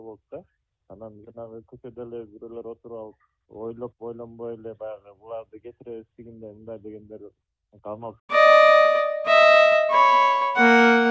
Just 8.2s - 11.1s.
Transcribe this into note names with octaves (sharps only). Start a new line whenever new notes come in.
D5 D#5
D#5 E5
C#5 B5
A#3 F#5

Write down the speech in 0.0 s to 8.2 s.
болуп да анан жанагы көчөдө эле бирөөлөр отуруп алып ойлоп ойлонбой эле баягы буларды кетиребиз тигиндей мындай дегендер кармалып